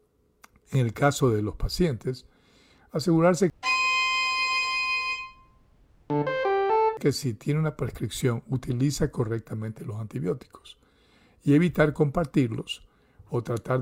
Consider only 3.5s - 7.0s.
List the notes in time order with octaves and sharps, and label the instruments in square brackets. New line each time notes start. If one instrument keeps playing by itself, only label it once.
[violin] C6 D#7
[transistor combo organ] D3
C5
G4
A4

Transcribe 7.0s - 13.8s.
que si tiene una prescripción utiliza correctamente los antibióticos y evitar compartirlos o tratar